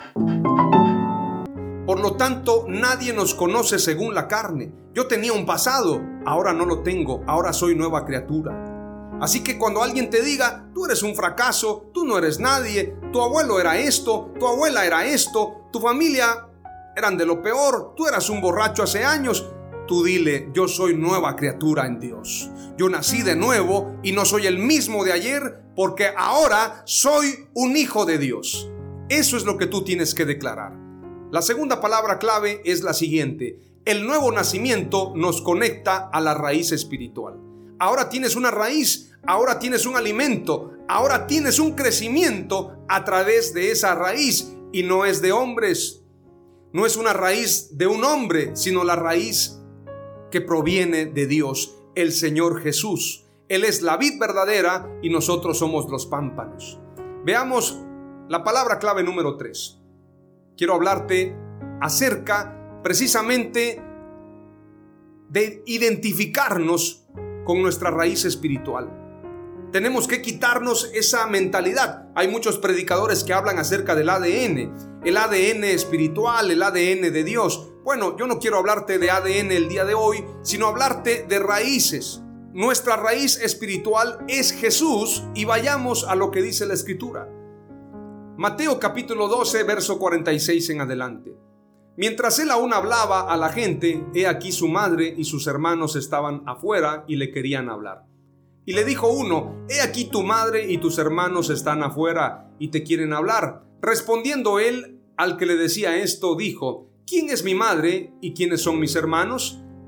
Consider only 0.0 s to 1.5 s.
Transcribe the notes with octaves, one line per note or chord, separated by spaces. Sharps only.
A2 E3
C3 E3 C6
B5
A2 F#3 A5